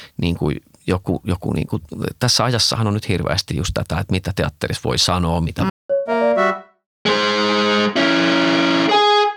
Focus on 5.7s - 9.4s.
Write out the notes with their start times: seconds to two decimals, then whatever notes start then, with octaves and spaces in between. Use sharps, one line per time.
5.90 C#5
6.08 A#3 A#4 E5 F5
6.21 D5
6.37 G3 F#4 E5
7.06 G#3 C5
7.96 C#4 E4
8.89 G#4 G#5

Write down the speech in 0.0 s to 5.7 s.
niin kuin joku, joku niin kuin, tässä ajassahan on nyt hirveästi just tätä, että mitä teatterissa voi sanoa, mitä mm.